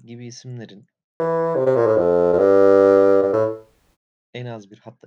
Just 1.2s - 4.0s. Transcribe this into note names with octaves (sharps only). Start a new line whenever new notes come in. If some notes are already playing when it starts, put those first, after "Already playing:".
Already playing: E3
C3
C3
A#2
A2
F2
F2
G2
G2
A2